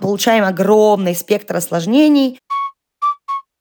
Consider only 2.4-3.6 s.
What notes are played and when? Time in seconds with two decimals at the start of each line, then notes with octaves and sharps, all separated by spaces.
2.50 C#6
3.02 D6
3.28 C#6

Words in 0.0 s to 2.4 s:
получаем огромный спектр осложнений,